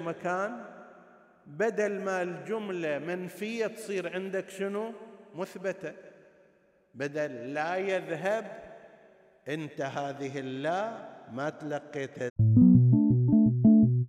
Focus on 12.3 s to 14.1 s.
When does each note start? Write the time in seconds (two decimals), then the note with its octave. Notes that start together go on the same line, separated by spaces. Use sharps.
12.39 A2
12.56 F#3 B3
12.74 B2
12.92 A3 D4
13.10 B2
13.28 A3 D4
13.46 B2
13.64 A3 D4
13.83 B2